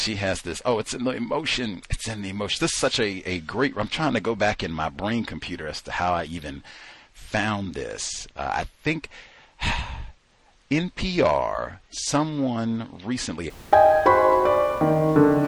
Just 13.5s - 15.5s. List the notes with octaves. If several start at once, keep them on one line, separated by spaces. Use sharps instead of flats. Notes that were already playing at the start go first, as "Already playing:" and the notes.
D#5 G5 G#5
F#4 C5 B5
D5
D#3
D3